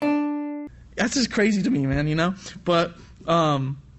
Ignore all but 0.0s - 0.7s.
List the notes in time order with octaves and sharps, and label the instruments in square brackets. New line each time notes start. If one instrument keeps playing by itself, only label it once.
[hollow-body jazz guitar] D4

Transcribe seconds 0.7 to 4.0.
That's just crazy to me, man. You know, but um,